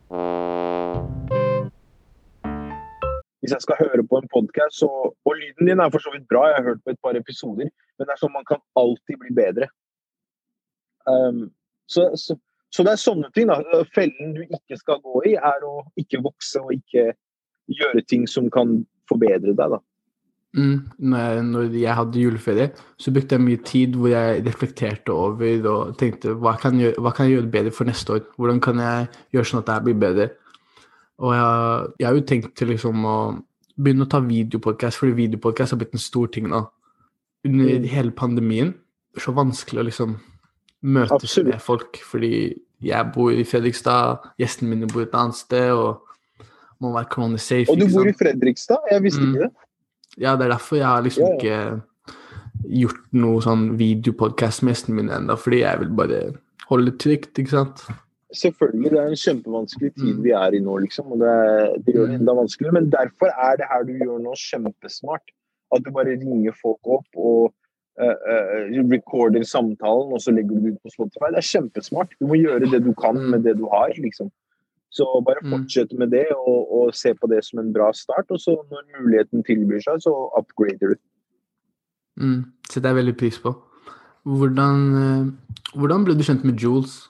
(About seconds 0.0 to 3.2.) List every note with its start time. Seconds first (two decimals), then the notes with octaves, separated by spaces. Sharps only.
0.12 F2
0.94 A#1 E2 C3
1.31 B2 D3 G3 C5
2.44 D2
2.70 A5
3.02 C#2 C5 E6